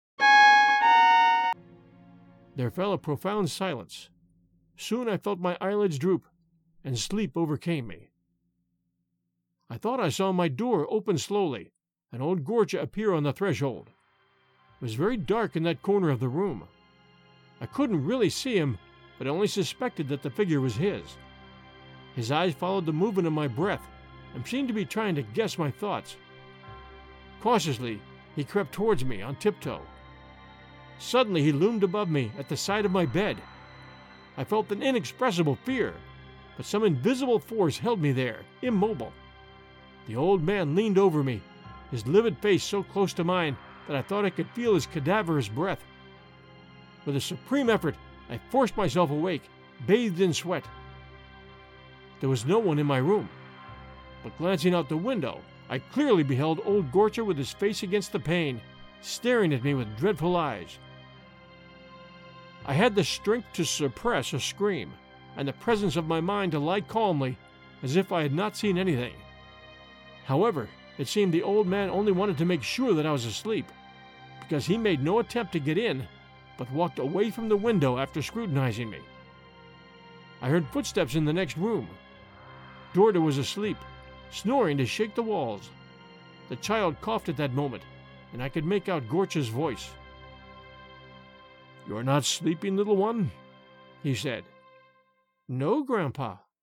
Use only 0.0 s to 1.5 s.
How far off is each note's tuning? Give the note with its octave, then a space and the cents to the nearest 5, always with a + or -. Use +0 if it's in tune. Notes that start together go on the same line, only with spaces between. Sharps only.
G#5 +0 C#6 -35
F#5 -5 A#5 -20